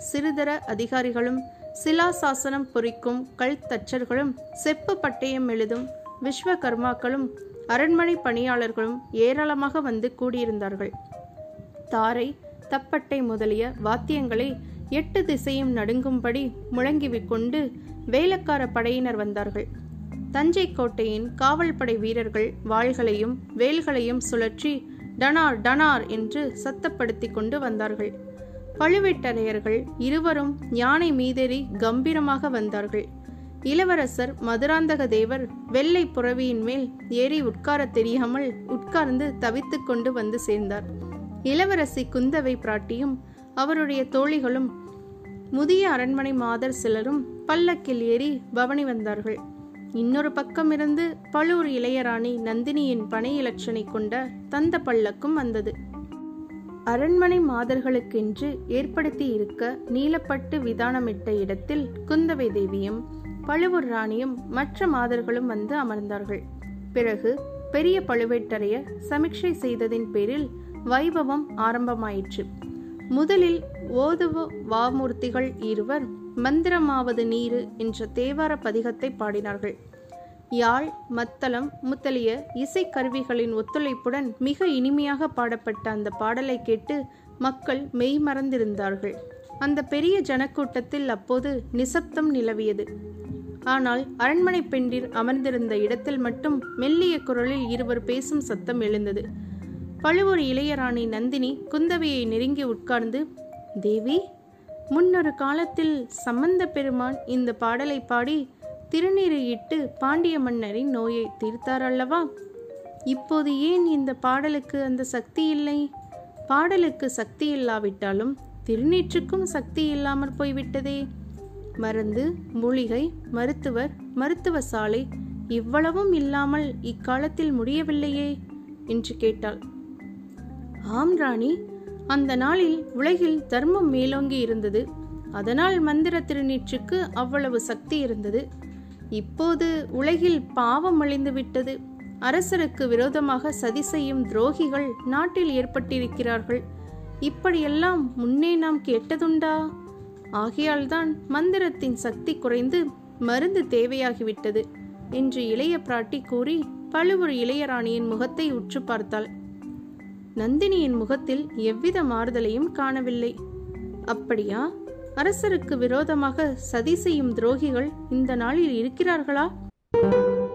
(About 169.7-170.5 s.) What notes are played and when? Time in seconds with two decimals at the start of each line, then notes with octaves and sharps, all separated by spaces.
169.94 A#4
170.03 G3
170.12 B4